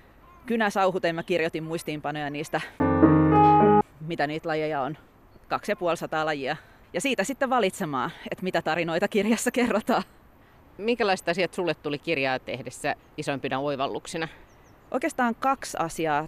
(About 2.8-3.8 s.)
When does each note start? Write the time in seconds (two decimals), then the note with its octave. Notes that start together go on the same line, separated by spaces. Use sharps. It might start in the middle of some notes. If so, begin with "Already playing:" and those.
Already playing: F2 D#3 D4
3.02 D#3
3.32 G#4
3.60 G#3